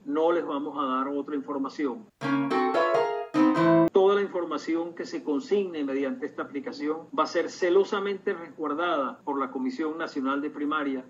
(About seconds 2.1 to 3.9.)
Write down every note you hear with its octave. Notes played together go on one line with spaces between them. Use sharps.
C#3 A#3 C#4
C4 F#4 A4
F4 A4 B4 C#5 E5
G#4 A#4 F5
B3 C4 D#4
A2 E3 E4 C5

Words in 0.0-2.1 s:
No les vamos a dar otra información.